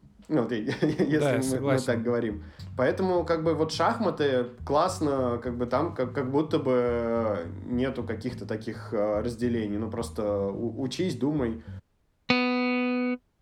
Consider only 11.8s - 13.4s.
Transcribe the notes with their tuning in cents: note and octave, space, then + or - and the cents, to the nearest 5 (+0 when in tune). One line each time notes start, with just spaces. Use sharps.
B3 +10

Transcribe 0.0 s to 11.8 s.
Ну, вот, если я мы- мы, так говорим. Поэтому, как бы, вот шахматы классно, как бы там как, как будто бы нету каких-то таких э, разделений. Ну, просто учись, думай.